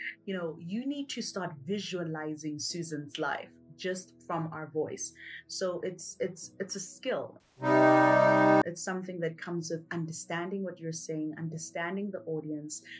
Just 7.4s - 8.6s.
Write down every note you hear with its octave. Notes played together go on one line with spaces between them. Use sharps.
C3 G3 D#4